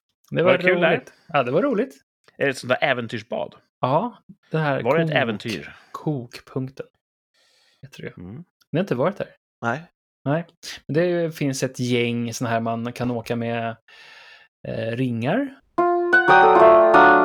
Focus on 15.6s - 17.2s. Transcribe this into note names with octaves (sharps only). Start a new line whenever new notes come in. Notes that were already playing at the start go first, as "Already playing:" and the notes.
F4
F#5
F#3 D5 G5 D#6
A4
A3 F4
F#3 D4 F5 D#6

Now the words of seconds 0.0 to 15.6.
Det var, Var det kul där? roligt. Ja, det var roligt. Är det ett sånt där äventyrsbad? Ja, det här Var det ett äventyr? Kokpunkten. Heter det. Mm. Ni har inte varit där? Nej. Nej. Men det finns ett gäng sådana här man kan åka med eh, ringar.